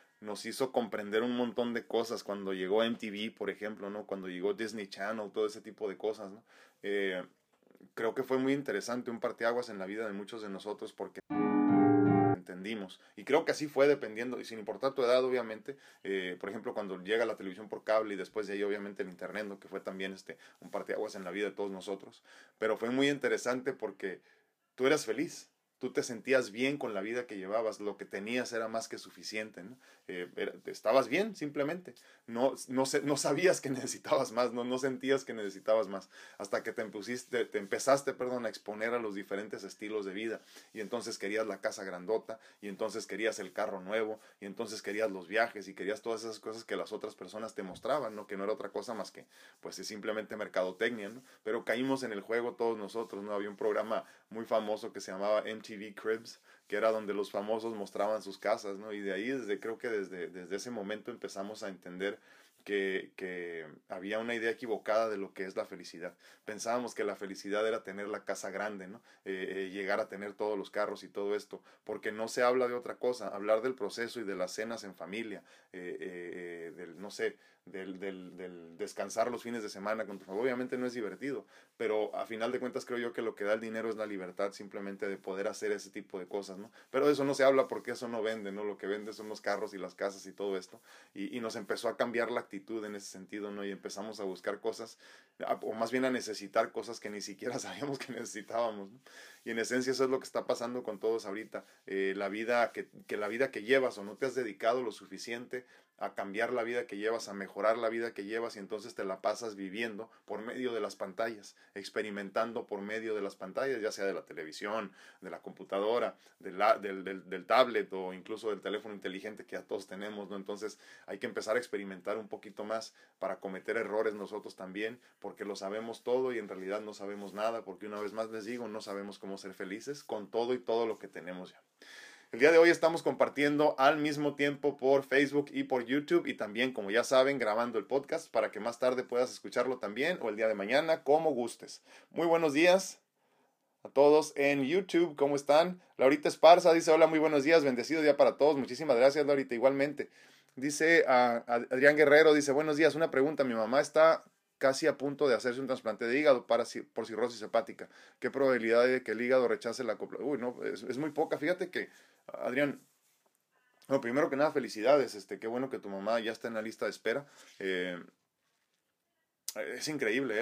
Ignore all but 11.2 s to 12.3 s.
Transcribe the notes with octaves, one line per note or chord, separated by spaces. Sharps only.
G#3 B3 D4
A#2 G3 A#3
A#2 G3 A#3